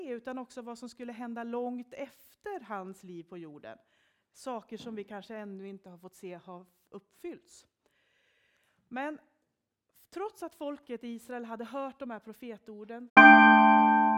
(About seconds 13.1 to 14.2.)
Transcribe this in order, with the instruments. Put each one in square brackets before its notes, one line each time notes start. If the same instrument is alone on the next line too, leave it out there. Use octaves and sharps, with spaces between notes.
[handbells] A3 D4 G5 C6 G6 D7